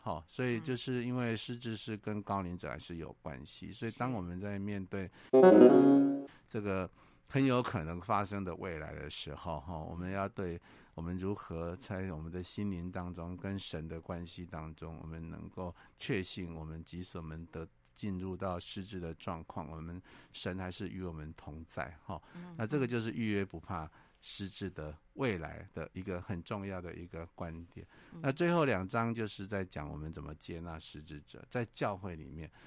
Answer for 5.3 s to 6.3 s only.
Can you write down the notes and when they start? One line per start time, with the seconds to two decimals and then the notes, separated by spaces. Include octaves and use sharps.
5.33 C3
5.42 F#3
5.51 G#2
5.60 B2
5.69 C#3